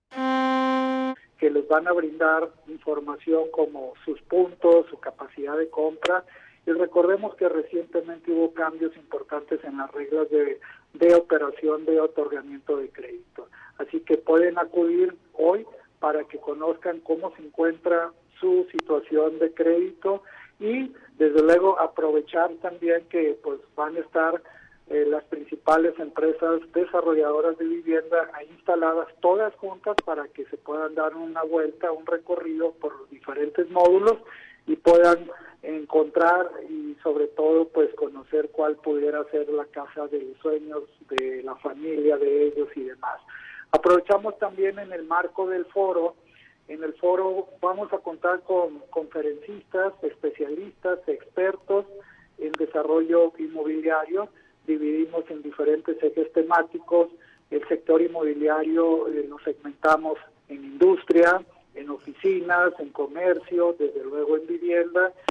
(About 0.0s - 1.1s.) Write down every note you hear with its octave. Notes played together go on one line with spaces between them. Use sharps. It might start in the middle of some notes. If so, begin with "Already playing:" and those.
C4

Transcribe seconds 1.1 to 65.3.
que les van a brindar información como sus puntos, su capacidad de compra y recordemos que recientemente hubo cambios importantes en las reglas de, de operación de otorgamiento de crédito. Así que pueden acudir hoy para que conozcan cómo se encuentra su situación de crédito y desde luego aprovechar también que pues van a estar eh, las principales empresas desarrolladoras de vivienda instaladas todas juntas para que se puedan dar una vuelta, un recorrido por los diferentes módulos y puedan encontrar y sobre todo pues conocer cuál pudiera ser la casa de sueños de la familia de ellos y demás. Aprovechamos también en el marco del foro, en el foro vamos a contar con conferencistas, especialistas, expertos en desarrollo inmobiliario, dividimos en diferentes ejes temáticos, el sector inmobiliario eh, segmentamos en industria, en oficinas, en comercio, desde luego en vivienda,